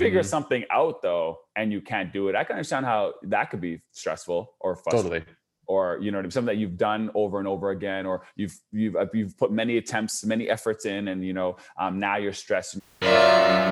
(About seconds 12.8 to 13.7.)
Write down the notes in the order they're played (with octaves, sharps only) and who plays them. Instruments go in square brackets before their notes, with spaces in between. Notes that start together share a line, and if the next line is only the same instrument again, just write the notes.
[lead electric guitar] F#2 [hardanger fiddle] F4 E5 [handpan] A#4 C#5 D5